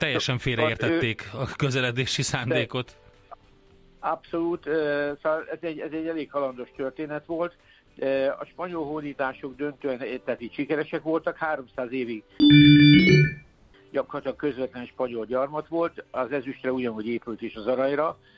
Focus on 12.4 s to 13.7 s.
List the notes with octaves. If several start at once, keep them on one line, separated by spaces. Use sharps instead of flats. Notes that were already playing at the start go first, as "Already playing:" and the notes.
Already playing: D4
D3
D3
D3
F#3
E4
D3 F#4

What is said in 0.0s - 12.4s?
teljesen félreértették a közeledési szándékot. Abszolút, szóval ez egy, ez egy elég halandos történet volt. A spanyol hódítások döntően tehát így sikeresek voltak, 300 évig